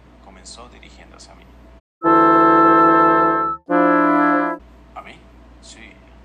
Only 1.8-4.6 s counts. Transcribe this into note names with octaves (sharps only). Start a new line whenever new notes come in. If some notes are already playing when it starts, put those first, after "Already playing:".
D2 E3 E4 C5 A5 E6
F3 D4 E4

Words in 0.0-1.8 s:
comenzó dirigiéndose a mí.